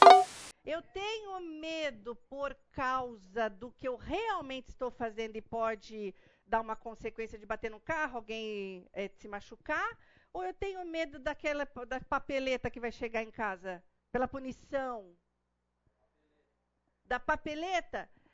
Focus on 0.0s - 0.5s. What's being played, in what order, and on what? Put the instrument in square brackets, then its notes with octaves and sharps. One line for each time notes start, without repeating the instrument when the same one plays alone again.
[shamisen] G4
F5
F#5